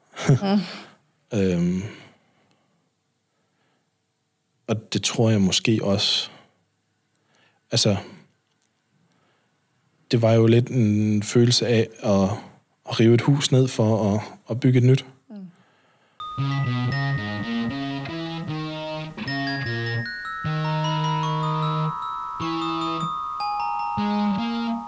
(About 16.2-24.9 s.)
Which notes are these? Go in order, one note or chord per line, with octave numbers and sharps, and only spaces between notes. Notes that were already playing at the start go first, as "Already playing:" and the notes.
Already playing: D#6
C#3
B6
B2
C#3 A#6
G#2
A#2
C#3
E3
D#3
C#3 A#6
G#6
A#2 A#6
A#6
F#6
E6
D#3
A#5
B5
B5
C#6
D#6
E6
E6
E3 C#6
D#6
D#6
D#6
G#5
A#5
A#5
G#3
A#3